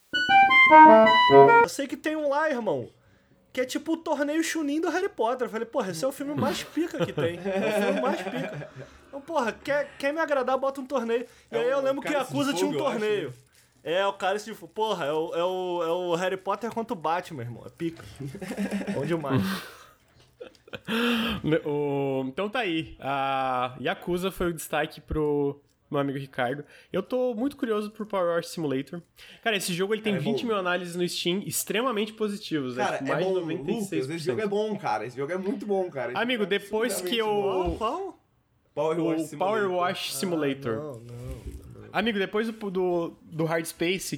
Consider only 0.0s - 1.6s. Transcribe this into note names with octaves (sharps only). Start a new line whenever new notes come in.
F#6
G5
C6
D#4
A3
B5
C#3
A#4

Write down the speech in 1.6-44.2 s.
eu sei que tem um lá, irmão. Que é tipo o torneio Chunin do Harry Potter. Eu falei, porra, esse é o filme mais pica que tem. É o filme mais pica. Então, porra, quer, quer me agradar, bota um torneio. E é aí eu lembro que a Acusa tinha um torneio. Acho. É, o cara de porra, é o, é, o, é o Harry Potter contra o Batman, irmão. É pica. Bom demais. o... Então tá aí. A Yakuza foi o destaque pro meu amigo Ricardo. Eu tô muito curioso pro Power Wash Simulator. Cara, esse jogo ele tem é 20 bom. mil análises no Steam extremamente positivos. Cara, é mais é bom, de 96%. Lucas, esse jogo é bom, cara. Esse jogo é muito bom, cara. Amigo, depois que eu... Qual? Power Wash Simulator. Power Wash Simulator. Ah, não, não. Amigo, depois do, do, do Hard Space,